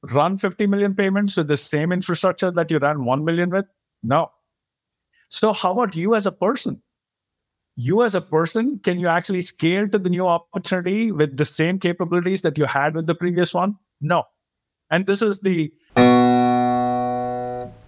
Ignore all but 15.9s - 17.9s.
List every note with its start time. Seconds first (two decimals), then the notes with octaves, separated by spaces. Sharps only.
15.97 B2 C#6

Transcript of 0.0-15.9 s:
run 50 million payments with the same infrastructure that you ran 1 million with? No. So, how about you as a person? You as a person, can you actually scale to the new opportunity with the same capabilities that you had with the previous one? No. And this is the